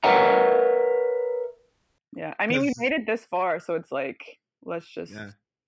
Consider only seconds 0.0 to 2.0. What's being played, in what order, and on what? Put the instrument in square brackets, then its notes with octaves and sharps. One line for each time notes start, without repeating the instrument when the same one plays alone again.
[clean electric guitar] A#4 B4 C#5 E5 F#5 A#5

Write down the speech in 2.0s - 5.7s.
Yeah, I mean we made it this far, so it's like let's just Yeah.